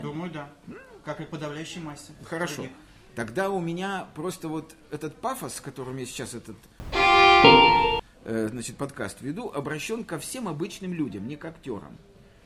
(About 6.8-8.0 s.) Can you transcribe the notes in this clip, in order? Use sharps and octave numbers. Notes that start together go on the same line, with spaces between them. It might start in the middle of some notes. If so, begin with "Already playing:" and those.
F4 G4
A#4 A5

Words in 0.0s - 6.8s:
Думаю, да. Как и подавляющей массе. Хорошо. других. Тогда у меня просто вот этот пафос, с которым я сейчас этот